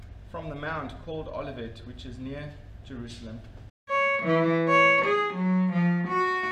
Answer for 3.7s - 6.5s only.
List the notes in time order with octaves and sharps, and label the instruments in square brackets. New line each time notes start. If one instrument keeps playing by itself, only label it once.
[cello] C#5
E3
C#5
G#4
F#3
F3
F#4